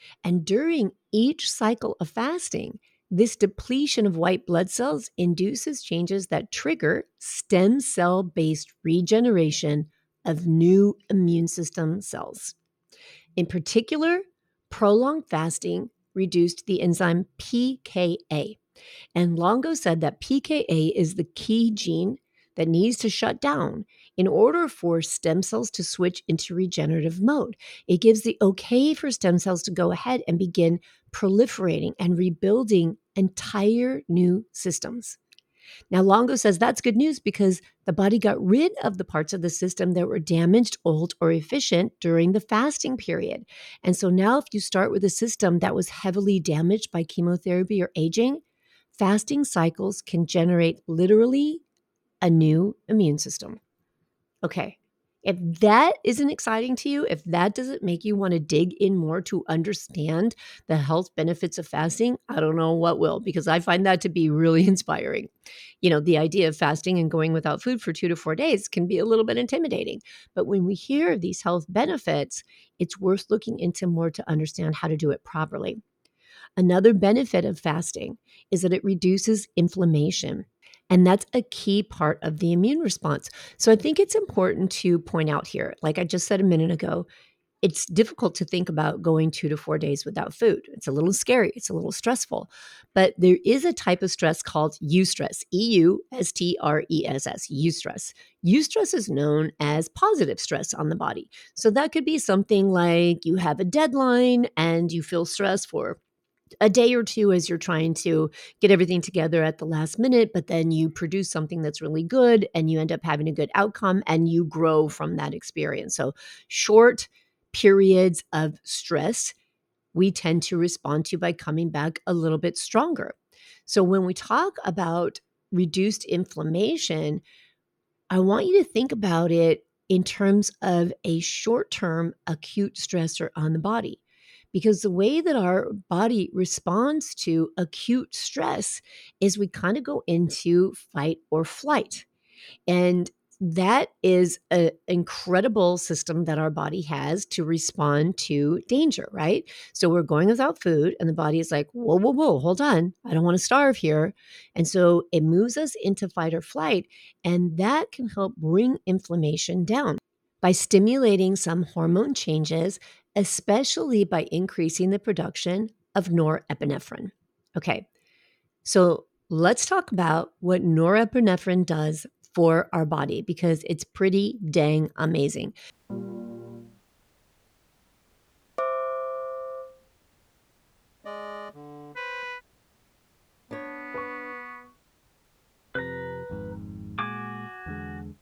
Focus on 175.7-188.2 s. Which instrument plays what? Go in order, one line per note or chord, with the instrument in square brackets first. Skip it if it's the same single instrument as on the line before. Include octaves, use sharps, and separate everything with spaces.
[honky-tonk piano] A#2 G3
[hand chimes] C5 E5 D6
[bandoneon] G#3 D5 D#5
D3
[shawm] B4 [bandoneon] C5
[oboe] B3 [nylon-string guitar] D4 C#5
[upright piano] B4 C#6
[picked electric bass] F2 C3 [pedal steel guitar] B4 A#5
[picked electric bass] G#1 F2 G#2
[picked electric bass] A#2 G#3 [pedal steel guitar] F#4 G#5 D6
[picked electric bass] E2 D3 G#3